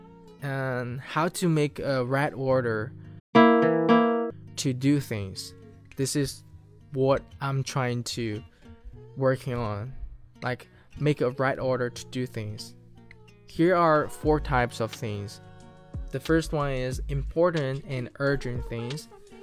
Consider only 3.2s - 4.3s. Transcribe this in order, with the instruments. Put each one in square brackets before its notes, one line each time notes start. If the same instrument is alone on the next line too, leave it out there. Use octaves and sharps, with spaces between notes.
[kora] A#3 E4
E3
A#3 E4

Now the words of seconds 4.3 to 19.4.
to do things. This is what I'm trying to working on. Like make a right order to do things. Here are four types of things the first one is important and urgent things,